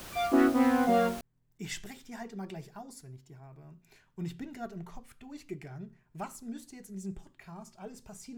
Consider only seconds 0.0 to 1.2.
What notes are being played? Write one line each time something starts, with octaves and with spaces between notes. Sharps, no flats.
F5 D6
B3 C#4 E4 F#4
B3 C4
F#3 A#3 F5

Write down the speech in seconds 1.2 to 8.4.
ich spreche die halt immer gleich aus, wenn ich die habe. Und ich bin gerade im Kopf durchgegangen, was müsste jetzt in diesem Podcast alles passieren,